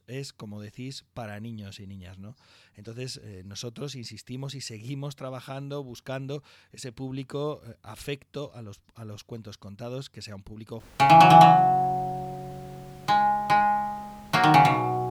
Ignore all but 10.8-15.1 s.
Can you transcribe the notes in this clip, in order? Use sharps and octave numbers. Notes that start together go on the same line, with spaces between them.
C#3
E3
F#3
E3
F#3
G#3
G#3
F#3 A#3
D#3
C#3
B2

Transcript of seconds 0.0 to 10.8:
es, como decís, para niños y niñas. ¿No? Entonces eh, nosotros insistimos y seguimos trabajando, buscando ese público eh, afecto a los, a los cuentos contados, que sea un público